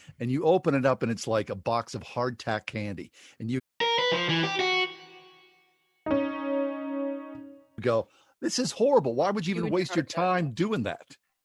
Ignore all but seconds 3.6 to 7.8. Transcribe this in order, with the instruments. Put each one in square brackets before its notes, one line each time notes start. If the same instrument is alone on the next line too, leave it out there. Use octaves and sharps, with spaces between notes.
[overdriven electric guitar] A#4
B4
F3
E3
G4
F#4
[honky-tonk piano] C#4 D#4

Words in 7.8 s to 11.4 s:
go, "This is horrible. Why would you You even waste your time doing that?"